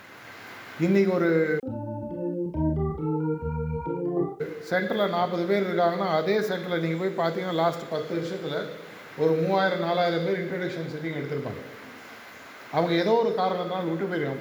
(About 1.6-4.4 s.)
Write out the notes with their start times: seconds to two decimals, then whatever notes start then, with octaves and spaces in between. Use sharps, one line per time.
1.63 C4
1.67 A2 D4
2.11 F3
2.54 D#2 D#4
2.76 G4
2.98 D#3 A4
3.20 A#4
3.42 D#2
3.86 D3 F3
4.05 F4
4.17 G4